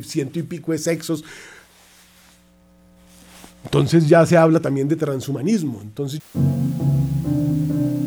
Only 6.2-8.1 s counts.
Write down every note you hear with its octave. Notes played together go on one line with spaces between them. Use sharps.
F#2 C#3 E3 A#3 C4
C#2 C#3 E3
E2 C3 D#3 C4 D4
C2 C3 E3 C4 D4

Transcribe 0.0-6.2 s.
ciento y pico de sexos. Entonces ya se habla también de transhumanismo. Entonces